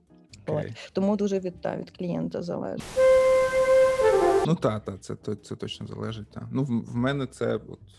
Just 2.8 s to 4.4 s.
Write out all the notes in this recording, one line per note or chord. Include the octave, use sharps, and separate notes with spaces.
C5
C5
A4
G4
F4
G4